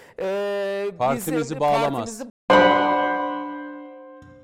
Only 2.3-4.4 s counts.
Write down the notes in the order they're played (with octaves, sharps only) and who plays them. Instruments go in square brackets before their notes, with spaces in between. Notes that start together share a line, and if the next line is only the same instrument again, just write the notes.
[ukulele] D4 F#5 B5 [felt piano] C5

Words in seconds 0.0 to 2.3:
e, Partimizi bizi, bağlamaz. Partimizi